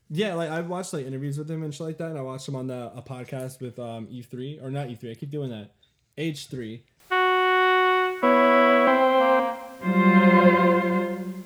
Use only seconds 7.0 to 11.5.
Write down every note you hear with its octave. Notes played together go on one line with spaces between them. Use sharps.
F#4
B3 E4 C#5
C4 C5 G5
A#3
F#3 G3 F4 C5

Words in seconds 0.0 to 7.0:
yeah, like I watched like interviews with him and shit like that, and I watched him on the a podcast with um E3 or not E3. I keep doing that. H3